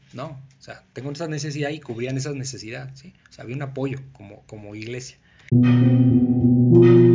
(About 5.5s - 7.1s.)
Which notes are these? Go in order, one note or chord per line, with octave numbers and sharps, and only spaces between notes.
B2
C4
B2
B2
F3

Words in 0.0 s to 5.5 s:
no, o sea, tengo esa necesidad y cubrían esas necesidades, ¿sí? O sea, había un apoyo como, como iglesia.